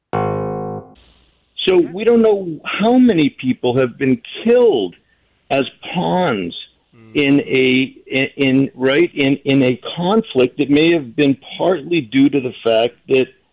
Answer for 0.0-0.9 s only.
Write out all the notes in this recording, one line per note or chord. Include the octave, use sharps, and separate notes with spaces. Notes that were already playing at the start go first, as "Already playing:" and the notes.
G#1